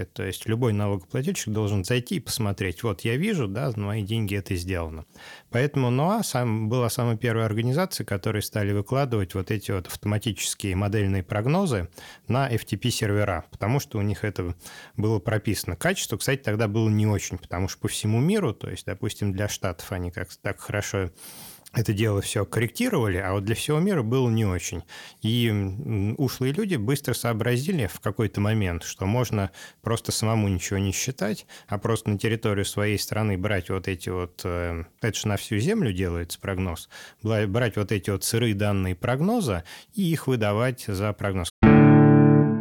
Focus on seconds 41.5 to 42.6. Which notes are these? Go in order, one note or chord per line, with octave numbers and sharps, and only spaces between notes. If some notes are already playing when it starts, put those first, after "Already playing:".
A2 D3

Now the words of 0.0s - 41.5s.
То есть любой налогоплательщик должен зайти и посмотреть, вот я вижу, да, на мои деньги это сделано. Поэтому НОА сам, была самой первой организацией, которые стали выкладывать вот эти вот автоматические модельные прогнозы на FTP-сервера, потому что у них это было прописано. Качество, кстати, тогда было не очень, потому что по всему миру, то есть, допустим, для Штатов они как так хорошо это дело все корректировали, а вот для всего мира было не очень. И ушлые люди быстро сообразили в какой-то момент, что можно просто самому ничего не считать, а просто на территорию своей страны брать вот эти вот... э, Это же на всю землю делается прогноз. Брать вот эти вот сырые данные прогноза и их выдавать за прогноз.